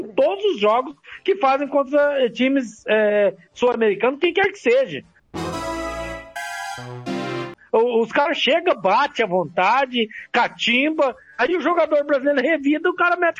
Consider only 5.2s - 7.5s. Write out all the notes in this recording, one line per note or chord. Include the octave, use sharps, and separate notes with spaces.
F2 G#2 E3 F#4 C5 D#6
A#1 C#4 E4 E5 B5 D#6
F5 G5 G#5 B5 G6 G#6
B2
C3 D#3 G3 C4 F4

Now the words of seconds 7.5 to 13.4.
Os caras chegam, bate à vontade, catimba, aí o jogador brasileiro revida, o cara mete